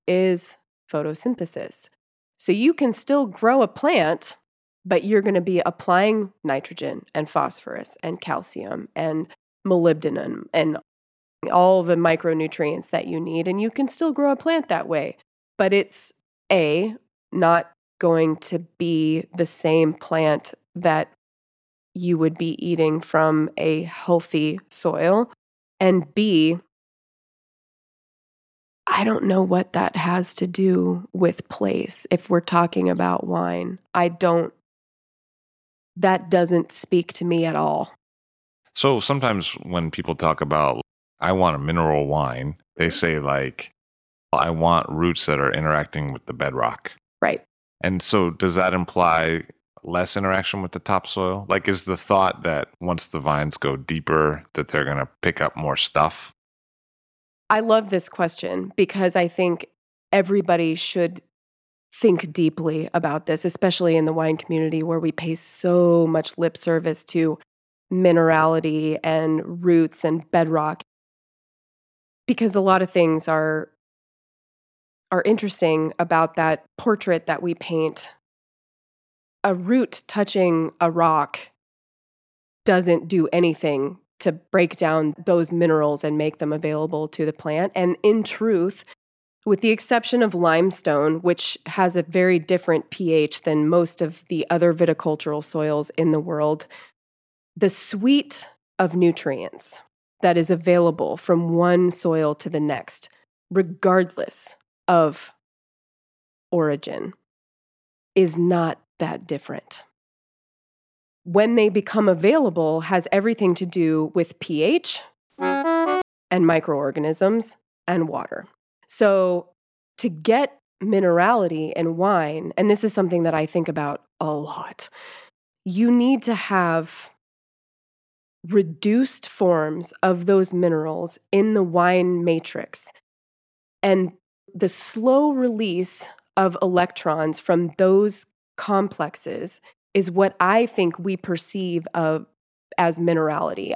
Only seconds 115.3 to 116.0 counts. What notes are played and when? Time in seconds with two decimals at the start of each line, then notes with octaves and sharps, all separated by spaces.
115.41 F#3 C#4
115.64 E4
115.86 D4 F#4